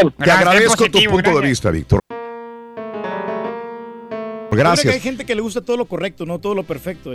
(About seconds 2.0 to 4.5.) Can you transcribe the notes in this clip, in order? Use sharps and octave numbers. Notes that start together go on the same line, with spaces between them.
A#3
A3
G#3
F#3
G3
A3
A#3
A3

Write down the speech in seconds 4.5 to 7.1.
Creo que hay Gracias. gente que le gusta todo lo correcto, no todo lo perfecto.